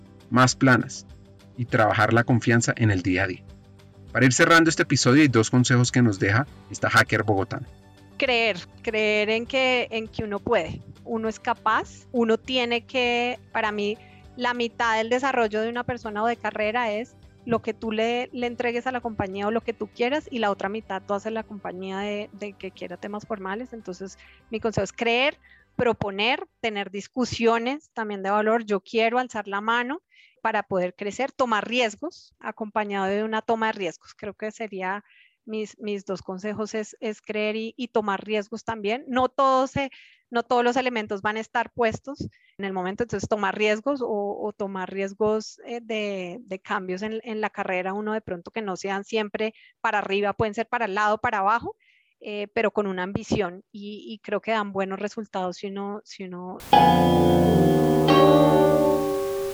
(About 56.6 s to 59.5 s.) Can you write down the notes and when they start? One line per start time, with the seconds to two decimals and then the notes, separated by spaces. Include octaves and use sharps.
56.73 F2 D3 B3 F5 G#5
57.49 D#2
58.08 D4 G4 C#5